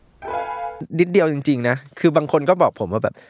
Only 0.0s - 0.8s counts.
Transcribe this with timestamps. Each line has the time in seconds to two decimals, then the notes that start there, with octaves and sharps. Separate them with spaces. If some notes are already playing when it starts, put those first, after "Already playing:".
0.22 G5
0.25 A4
0.28 B4
0.30 G#5
0.33 F5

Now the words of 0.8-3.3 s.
นิดเดียวจริงๆนะ คือบางคนก็บอกผมว่าแบบ